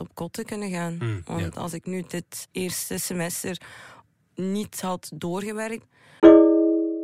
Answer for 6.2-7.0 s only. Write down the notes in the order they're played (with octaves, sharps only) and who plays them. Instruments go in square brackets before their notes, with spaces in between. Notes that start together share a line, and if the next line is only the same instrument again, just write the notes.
[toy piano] E4 G#4 C5 D5 D#5 D6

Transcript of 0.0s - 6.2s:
op kot te kunnen gaan. Mm, Want als ik nu dit eerste semester niet had doorgewerkt,